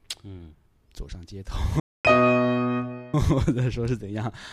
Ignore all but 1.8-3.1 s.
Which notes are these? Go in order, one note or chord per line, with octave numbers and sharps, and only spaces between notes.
B2 D#5 D#7